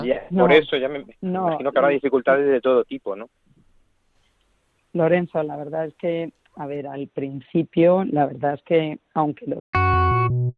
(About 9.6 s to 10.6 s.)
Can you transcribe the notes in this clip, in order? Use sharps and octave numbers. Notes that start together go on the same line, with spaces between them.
F#2 F#4
F2
A#2
B2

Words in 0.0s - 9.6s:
Ya, por No, eso ya me, me no, imagino que habrá dificultades de todo tipo, ¿no? Lorenzo, la verdad es que, a ver, al principio, la verdad es que, aunque lo